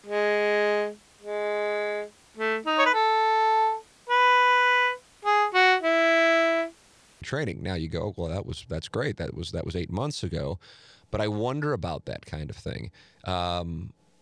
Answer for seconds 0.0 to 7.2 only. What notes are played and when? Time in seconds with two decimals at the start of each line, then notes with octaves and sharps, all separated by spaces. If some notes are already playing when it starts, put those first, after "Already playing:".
0.06 G#3
1.22 G#3
2.37 A3
2.66 D#4
2.79 C#5
2.86 B4
2.94 A4
4.09 B4
5.25 G#4
5.54 F#4
5.83 E4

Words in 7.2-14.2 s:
training. Now you go, well, that was that's great. That was that was eight months ago, but I wonder about that kind of thing. Um,